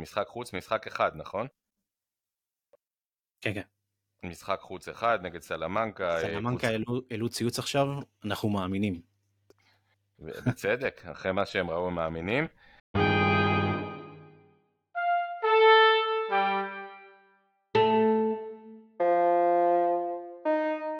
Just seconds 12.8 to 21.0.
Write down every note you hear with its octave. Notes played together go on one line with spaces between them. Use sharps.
G2 D#3 G#4 G5
F5
A4
G3 G5
A3
F3
D#4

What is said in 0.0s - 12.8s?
משחק חוץ, משחק אחד, נכון? כן, כן. משחק חוץ אחד נגד סלמנקה. סלמנקה העלו ציוץ עכשיו, אנחנו מאמינים. בצדק, אחרי מה שהם ראו הם מאמינים.